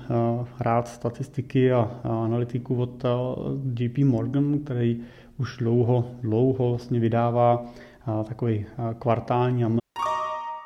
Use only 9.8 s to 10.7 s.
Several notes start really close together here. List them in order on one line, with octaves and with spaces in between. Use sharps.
A#5 C#6 D6 D#5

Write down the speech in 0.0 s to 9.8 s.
eh, rád statistiky a analytiku od eh, JP Morgan, který už dlouho, dlouho vlastně vydává takový kvartální